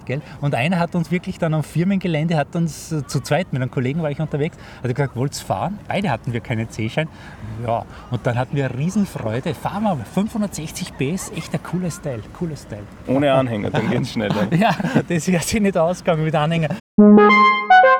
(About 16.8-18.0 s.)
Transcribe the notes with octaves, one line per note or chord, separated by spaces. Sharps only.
G#3
G#4
C6
F#5
C5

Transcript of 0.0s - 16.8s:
Gell? Und einer hat uns wirklich dann am Firmengelände, hat uns äh, zu zweit, mit einem Kollegen war ich unterwegs, hat gesagt, wollt ihr fahren? Beide hatten wir keinen C-Schein. Ja, und dann hatten wir eine Riesenfreude. Fahren wir 560 PS, echt ein cooles Teil, cooles Teil. Ohne Anhänger, dann geht es schneller. ja, das wäre sich nicht ausgegangen mit Anhänger.